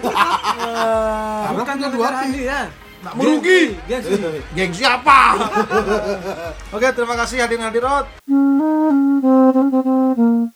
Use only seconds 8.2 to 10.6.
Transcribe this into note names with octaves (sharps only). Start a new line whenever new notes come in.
C#4
D#4
C#4
C4
C4
C#4
C4
C4
A#3